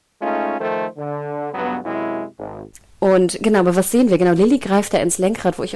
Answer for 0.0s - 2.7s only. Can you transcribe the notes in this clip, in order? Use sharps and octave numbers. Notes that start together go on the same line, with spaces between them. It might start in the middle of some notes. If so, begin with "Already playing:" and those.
G#3 A3 C#4 D#4 F4
D#3 F3 A3 A4 C5
D3
C#2 G2 F#3 B3
F#2 C3 G#3 E4
G#1